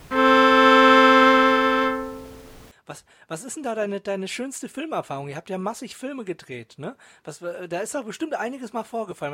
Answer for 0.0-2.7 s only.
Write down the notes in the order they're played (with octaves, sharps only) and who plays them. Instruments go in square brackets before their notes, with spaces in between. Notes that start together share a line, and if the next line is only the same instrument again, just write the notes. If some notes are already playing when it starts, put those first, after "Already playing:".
[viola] C4 A4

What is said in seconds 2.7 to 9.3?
Was, was ist denn da deine, deine schönste Filmerfahrung? Ihr habt ja massig Filme gedreht, ne? Was, äh, da ist doch bestimmt einiges mal vorgefallen.